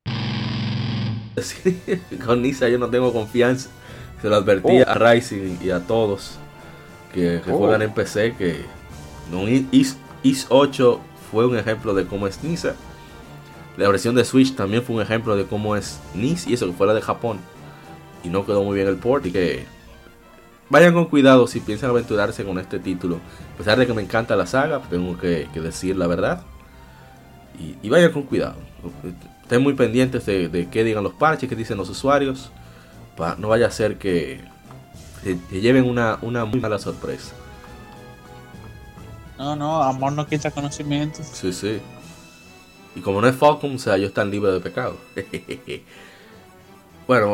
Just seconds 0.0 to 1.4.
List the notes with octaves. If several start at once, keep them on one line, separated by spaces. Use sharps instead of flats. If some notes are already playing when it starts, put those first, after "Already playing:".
C2 A2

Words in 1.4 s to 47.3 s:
decir. Con Nisa yo no tengo confianza. Se lo advertí a Rising y a todos que, que Oh. juegan en PC que no, Is, Is 8 fue un ejemplo de cómo es Nisa. La versión de Switch también fue un ejemplo de cómo es Nis y eso que fuera de Japón. Y no quedó muy bien el port y que vayan con cuidado si piensan aventurarse con este título. A pesar de que me encanta la saga, tengo que, decir la verdad. Y, vayan con cuidado. Estén muy pendientes de, de qué digan los parches, qué dicen los usuarios. Para, no vaya a ser que, que lleven una, una muy mala sorpresa. No, no, amor no quita conocimiento. Sí, sí. Y como no es Falcon, o sea, ellos están libres de pecado. bueno,